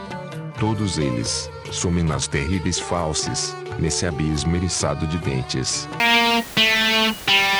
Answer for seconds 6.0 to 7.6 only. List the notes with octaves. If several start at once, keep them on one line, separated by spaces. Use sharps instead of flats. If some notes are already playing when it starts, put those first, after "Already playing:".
Already playing: A#3
A3
G3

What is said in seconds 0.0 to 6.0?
Todos eles, sumem nas terríveis falses, nesse abismo eriçado de dentes.